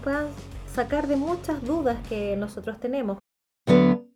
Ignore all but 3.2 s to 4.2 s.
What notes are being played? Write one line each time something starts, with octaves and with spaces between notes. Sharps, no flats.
D2 D3 F#3 B3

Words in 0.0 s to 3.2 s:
puedan sacar de muchas dudas que nosotros tenemos,